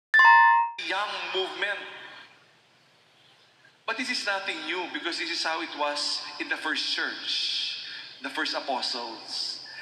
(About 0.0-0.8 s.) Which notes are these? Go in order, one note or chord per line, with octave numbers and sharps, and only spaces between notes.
A6
C6
A#5